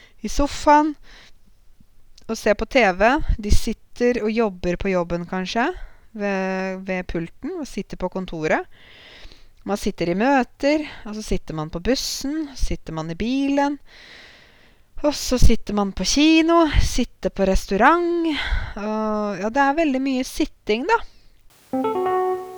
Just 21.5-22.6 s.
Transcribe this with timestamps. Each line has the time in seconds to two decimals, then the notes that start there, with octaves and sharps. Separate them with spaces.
21.73 C4
21.84 A4
21.95 F#4
22.06 F#4